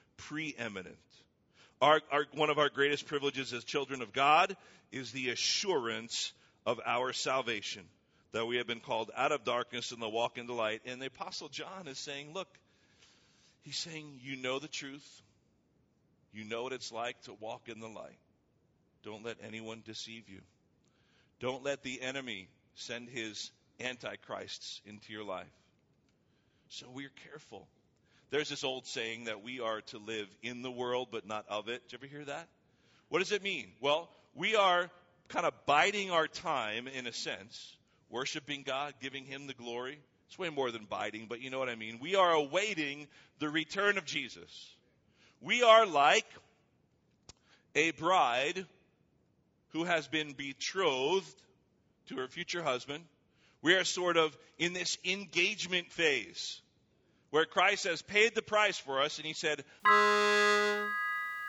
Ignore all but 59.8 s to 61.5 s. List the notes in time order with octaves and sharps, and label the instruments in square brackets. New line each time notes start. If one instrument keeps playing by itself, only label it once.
[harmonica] G#3 [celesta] C6 E6 [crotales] D#6 G#6 B6